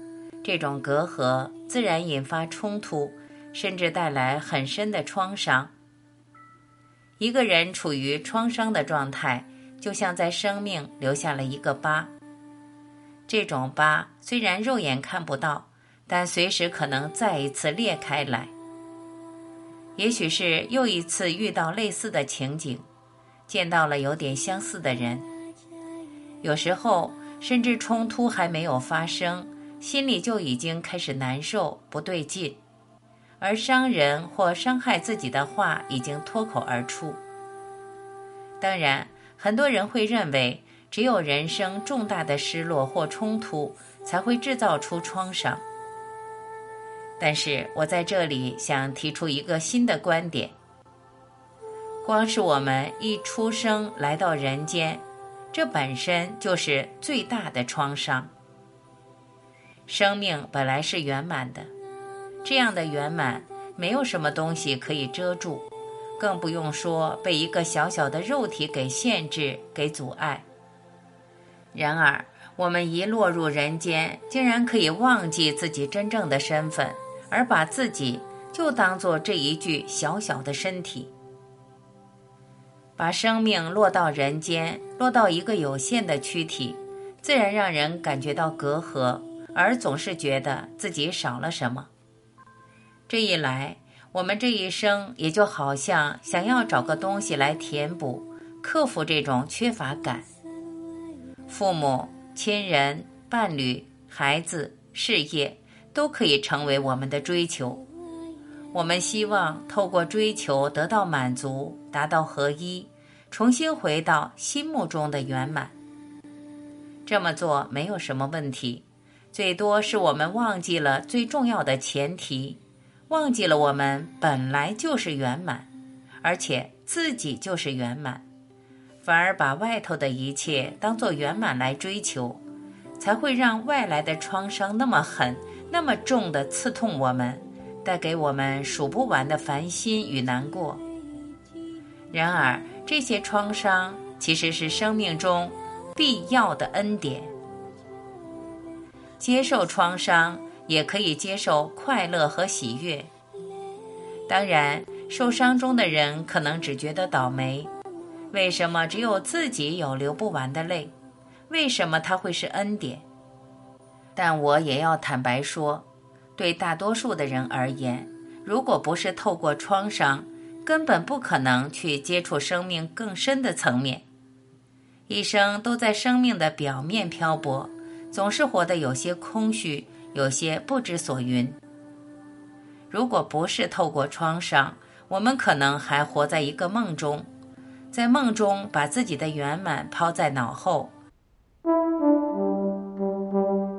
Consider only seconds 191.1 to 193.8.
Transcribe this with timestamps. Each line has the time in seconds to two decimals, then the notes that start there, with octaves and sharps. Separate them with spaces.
191.66 E4
192.00 D4
192.33 G3
192.99 G3
193.32 G3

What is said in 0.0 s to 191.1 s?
这种隔阂自然引发冲突，甚至带来很深的创伤。一个人处于创伤的状态，就像在生命留下了一个疤。这种疤虽然肉眼看不到，但随时可能再一次裂开来。也许是又一次遇到类似的情景，见到了有点相似的人。有时候甚至冲突还没有发生。心里就已经开始难受，不对劲，而伤人或伤害自己的话已经脱口而出。当然，很多人会认为，只有人生重大的失落或冲突才会制造出创伤。但是我在这里想提出一个新的观点：光是我们一出生来到人间，这本身就是最大的创伤。生命本来是圆满的，这样的圆满没有什么东西可以遮住，更不用说被一个小小的肉体给限制、给阻碍。然而，我们一落入人间，竟然可以忘记自己真正的身份，而把自己就当做这一具小小的身体，把生命落到人间，落到一个有限的躯体，自然让人感觉到隔阂。而总是觉得自己少了什么。这一来，我们这一生也就好像想要找个东西来填补、克服这种缺乏感。父母亲人、伴侣、孩子、事业都可以成为我们的追求。我们希望透过追求得到满足，达到合一，重新回到心目中的圆满。这么做没有什么问题。最多是我们忘记了最重要的前提，忘记了我们本来就是圆满，而且自己就是圆满，反而把外头的一切当做圆满来追求，才会让外来的创伤那么狠、那么重的刺痛我们，带给我们数不完的烦心与难过。然而，这些创伤其实是生命中必要的恩典。接受创伤，也可以接受快乐和喜悦。当然，受伤中的人可能只觉得倒霉：为什么只有自己有流不完的泪？为什么他会是恩典？但我也要坦白说，对大多数的人而言，如果不是透过创伤，根本不可能去接触生命更深的层面。一生都在生命的表面漂泊。总是活得有些空虚，有些不知所云。如果不是透过创伤，我们可能还活在一个梦中，在梦中把自己的圆满抛在脑后，